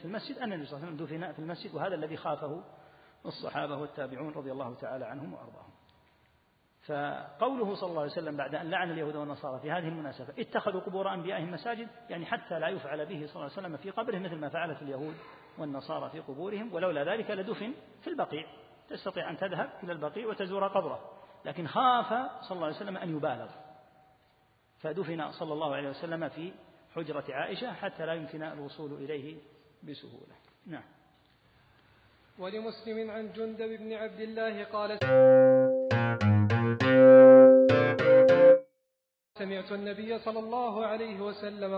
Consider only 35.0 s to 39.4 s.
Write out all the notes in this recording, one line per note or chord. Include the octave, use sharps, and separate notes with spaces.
C3
A#2
G#2
A#2
C3
A#2 D3
C3 D#3
D3 F3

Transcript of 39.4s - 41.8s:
سمعت النبي صلى الله عليه وسلم